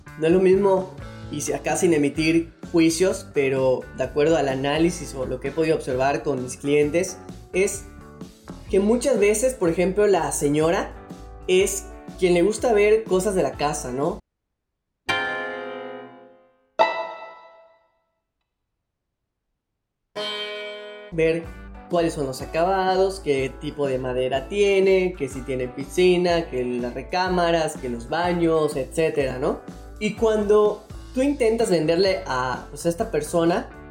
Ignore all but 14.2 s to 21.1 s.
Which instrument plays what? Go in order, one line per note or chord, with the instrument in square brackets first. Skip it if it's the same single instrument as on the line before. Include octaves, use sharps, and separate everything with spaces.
[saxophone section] B2 G#3 C4 [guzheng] F4 G5 A#5
[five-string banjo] E5 A#5 B5
[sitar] G#3 B3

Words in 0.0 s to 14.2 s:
No es lo mismo, y acá sin emitir juicios, pero de acuerdo al análisis o lo que he podido observar con mis clientes, es que muchas veces, por ejemplo, la señora es quien le gusta ver cosas de la casa, ¿no?